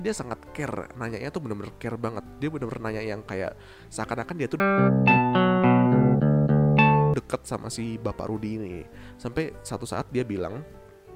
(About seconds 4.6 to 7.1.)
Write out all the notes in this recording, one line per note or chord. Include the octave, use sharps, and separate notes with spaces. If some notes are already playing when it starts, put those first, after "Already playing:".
Already playing: G3
C2
B2 A5
F#3
B2
C#2
D2
D2
A3 A5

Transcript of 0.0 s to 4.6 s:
dia sangat care. Nanyanya tuh bener-bener care banget. Dia bener-bener nanya yang kayak seakan-akan dia tuh